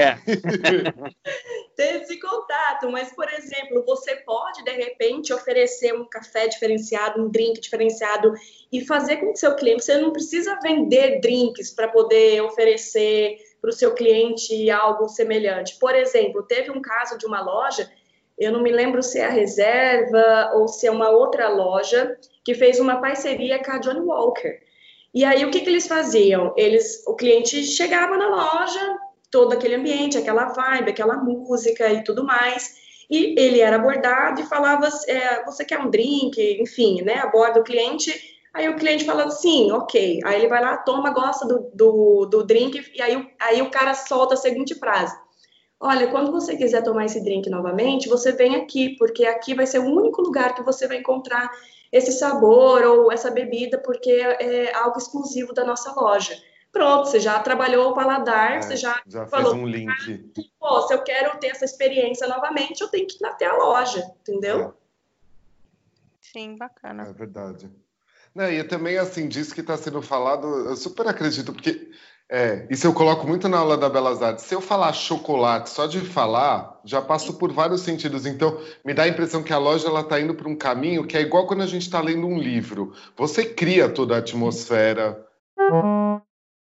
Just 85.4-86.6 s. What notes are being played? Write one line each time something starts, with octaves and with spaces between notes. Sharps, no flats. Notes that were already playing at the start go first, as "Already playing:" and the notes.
G4
E3
G#3